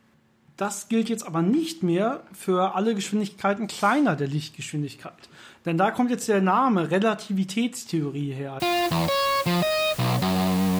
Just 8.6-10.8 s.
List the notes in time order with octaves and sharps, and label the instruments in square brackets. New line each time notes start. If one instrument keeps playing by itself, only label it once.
[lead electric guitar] F4
E2
C#5
F3
D#5
B1
F#2